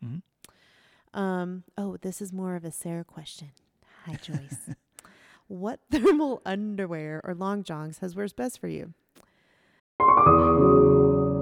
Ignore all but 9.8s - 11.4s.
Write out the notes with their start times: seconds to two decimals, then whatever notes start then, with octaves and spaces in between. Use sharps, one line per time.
10.00 C6
10.08 C#6
10.17 D6
10.26 E2 D#6
10.57 C#3 F#3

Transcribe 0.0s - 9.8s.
hmm Um, oh, this is more of a Sarah question. Hi, Joyce. what thermal underwear or long johns has works best for you?